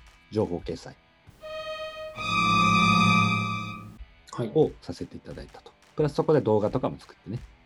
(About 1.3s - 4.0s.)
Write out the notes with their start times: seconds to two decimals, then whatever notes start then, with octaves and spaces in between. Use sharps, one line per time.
1.42 D#5
2.17 A1 G#2 F3 D6 D#6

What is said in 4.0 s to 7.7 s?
はい。をさせていただいたと。プラスそこで動画とかも作ってね、